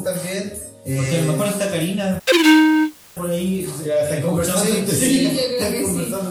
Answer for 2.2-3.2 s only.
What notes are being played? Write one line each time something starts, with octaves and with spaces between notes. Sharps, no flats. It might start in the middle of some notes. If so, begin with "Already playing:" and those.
C5
F4
E4
D#4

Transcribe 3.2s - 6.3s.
por ahí. Ya están conversando Sí, sí, sí. yo creo Están que sí. conversando